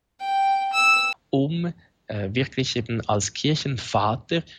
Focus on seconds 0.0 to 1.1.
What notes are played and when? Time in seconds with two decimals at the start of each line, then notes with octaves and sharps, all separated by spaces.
0.20 G5
0.73 E6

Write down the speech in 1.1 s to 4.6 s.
um äh, wirklich eben als Kirchenvater